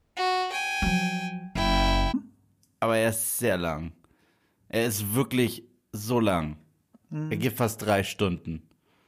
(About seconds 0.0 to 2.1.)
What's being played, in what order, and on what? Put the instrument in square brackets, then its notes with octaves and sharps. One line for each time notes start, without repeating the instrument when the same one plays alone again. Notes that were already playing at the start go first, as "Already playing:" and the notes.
[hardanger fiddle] F#4
G5 G#5
[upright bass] F3 F#3
[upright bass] F#1 [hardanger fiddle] E4 G5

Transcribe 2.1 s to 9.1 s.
Aber er ist sehr lang. Er ist wirklich so lang. Er geht fast drei Stunden.